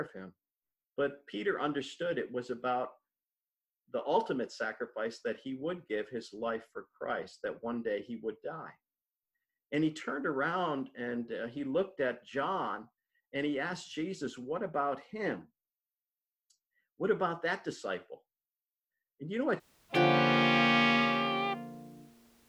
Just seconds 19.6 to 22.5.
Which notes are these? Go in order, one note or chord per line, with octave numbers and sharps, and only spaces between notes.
D3 F3 A#3 C#4 F4 G4 B4